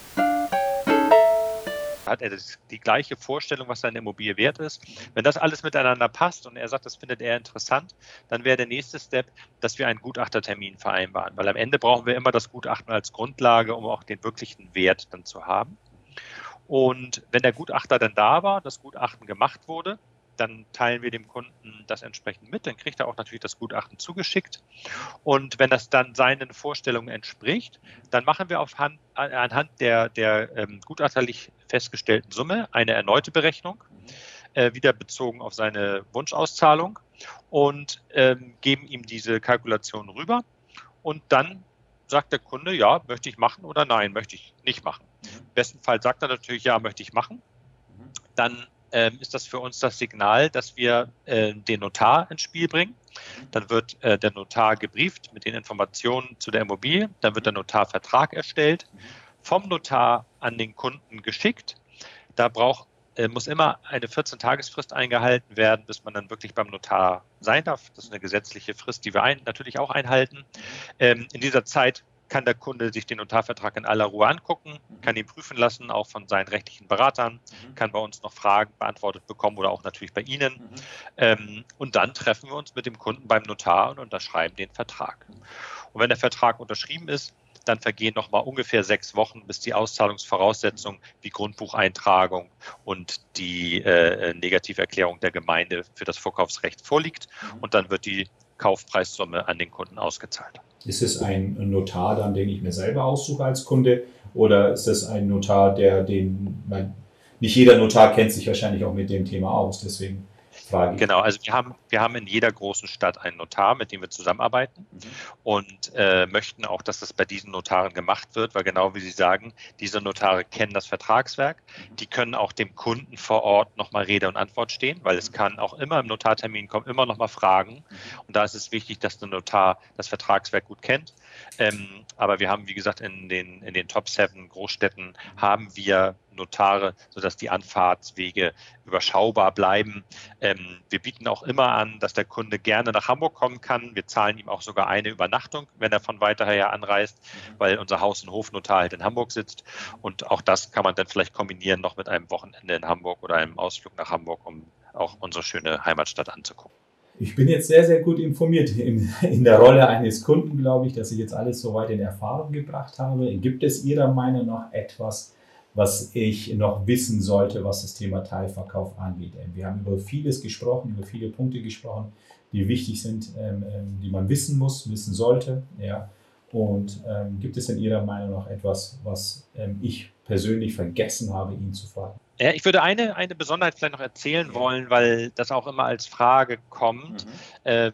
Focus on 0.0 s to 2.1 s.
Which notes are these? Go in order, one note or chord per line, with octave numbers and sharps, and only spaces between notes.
D4 F5
C#5 G5
C#4 D#4 G#4 A4
A4 E5 A#5
D5